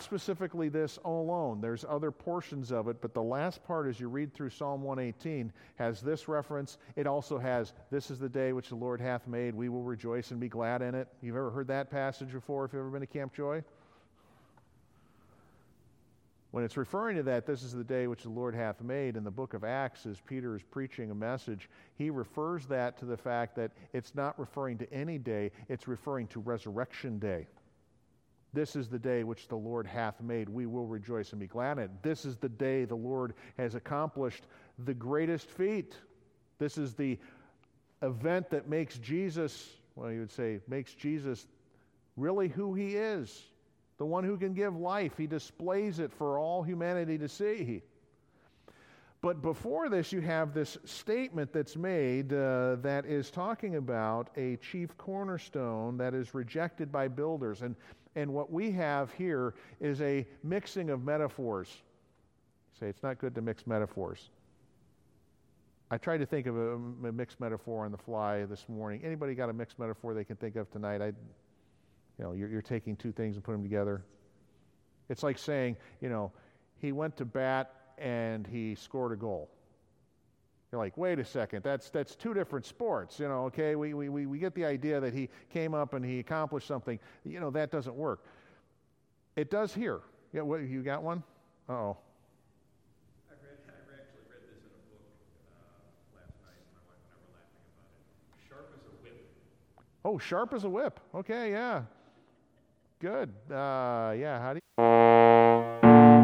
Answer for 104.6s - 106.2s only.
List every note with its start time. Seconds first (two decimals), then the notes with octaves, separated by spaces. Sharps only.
104.79 A#2
105.83 A#2 D3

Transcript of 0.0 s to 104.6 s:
specifically this alone. There's other portions of it, but the last part, as you read through Psalm 118, has this reference. It also has, This is the day which the Lord hath made. We will rejoice and be glad in it. You've ever heard that passage before if you've ever been to Camp Joy? When it's referring to that, this is the day which the Lord hath made, in the book of Acts, as Peter is preaching a message, he refers that to the fact that it's not referring to any day, it's referring to resurrection day. This is the day which the Lord hath made. We will rejoice and be glad in it. This is the day the Lord has accomplished the greatest feat. This is the event that makes Jesus, well, you would say, makes Jesus really who he is the one who can give life. He displays it for all humanity to see. But before this, you have this statement that's made uh, that is talking about a chief cornerstone that is rejected by builders. And, and what we have here is a mixing of metaphors. say it's not good to mix metaphors. I tried to think of a, a, mixed metaphor on the fly this morning. Anybody got a mixed metaphor they can think of tonight? I, you know, you're, you're taking two things and putting them together. It's like saying, you know, he went to bat and he scored a goal. You're like, wait a second, that's, that's two different sports. You know, okay, we, we, we get the idea that he came up and he accomplished something. You know, that doesn't work. It does here. Yeah, what, you got one? oh. I read, I actually read this in a book uh, last night. My wife and I were laughing about it. Sharp as a whip. Oh, sharp as a whip. Okay, yeah. Good. Uh, yeah, how do